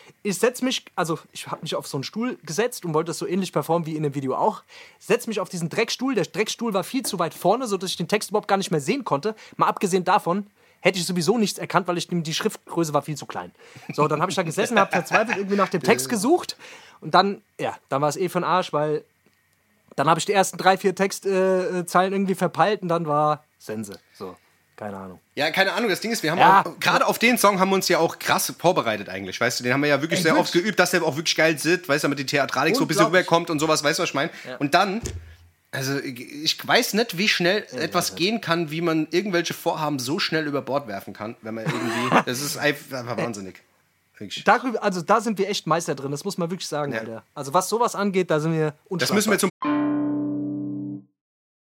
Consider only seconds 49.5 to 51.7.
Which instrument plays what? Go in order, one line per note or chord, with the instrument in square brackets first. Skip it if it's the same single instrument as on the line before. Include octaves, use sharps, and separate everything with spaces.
[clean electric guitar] C2 D4 C6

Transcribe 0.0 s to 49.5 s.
Ich setze mich, also ich habe mich auf so einen Stuhl gesetzt und wollte das so ähnlich performen wie in dem Video auch. Setze mich auf diesen Dreckstuhl. Der Dreckstuhl war viel zu weit vorne, sodass ich den Text überhaupt gar nicht mehr sehen konnte. Mal abgesehen davon hätte ich sowieso nichts erkannt, weil ich die Schriftgröße war viel zu klein. So, dann habe ich da gesessen, habe verzweifelt irgendwie nach dem Text gesucht und dann, ja, dann war es eh für den Arsch, weil dann habe ich die ersten drei, vier Textzeilen äh, irgendwie verpeilt und dann war Sense. So, keine Ahnung. Ja, keine Ahnung, das Ding ist, wir haben Ja. auch, gerade auf den Song haben wir uns ja auch krass vorbereitet eigentlich, weißt du, den haben wir ja wirklich Ey, sehr wirklich? oft geübt, dass der auch wirklich geil sitzt, weißt du, damit die Theatralik so ein bisschen rüberkommt und sowas, weißt du, was ich meine? Und dann, also ich weiß nicht, wie schnell etwas gehen kann, wie man irgendwelche Vorhaben so schnell über Bord werfen kann, wenn man irgendwie, das ist einfach wahnsinnig. Darüber, also da sind wir echt Meister drin, das muss man wirklich sagen, Ja. Alter. Also was sowas angeht, da sind wir Das müssen wir zum.